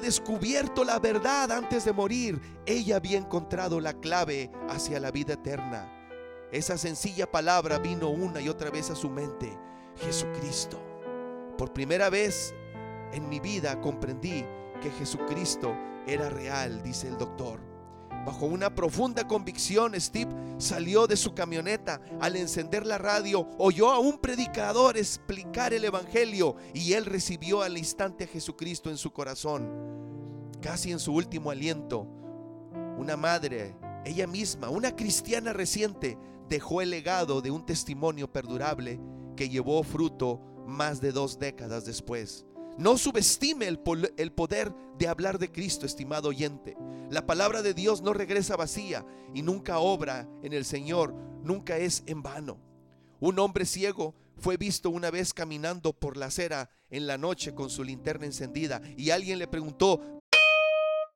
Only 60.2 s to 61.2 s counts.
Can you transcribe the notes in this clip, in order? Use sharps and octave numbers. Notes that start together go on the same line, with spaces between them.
D#5